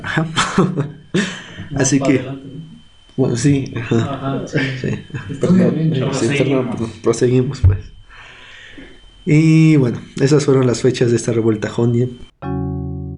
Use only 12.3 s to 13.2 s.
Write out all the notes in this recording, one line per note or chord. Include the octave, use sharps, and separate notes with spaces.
E2 C#3 F#3 C#4 F#4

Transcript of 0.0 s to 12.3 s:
ajá. Así que, adelante, ¿no? bueno, sí. ajá. Ajá, sí. Sí. Estudien bien. Sí, perdón, proseguimos pues. Y bueno, esas fueron las fechas de esta revuelta jonia.